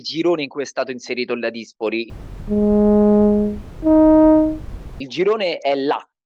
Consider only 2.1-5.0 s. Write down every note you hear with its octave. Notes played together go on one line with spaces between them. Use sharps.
G#3
D#4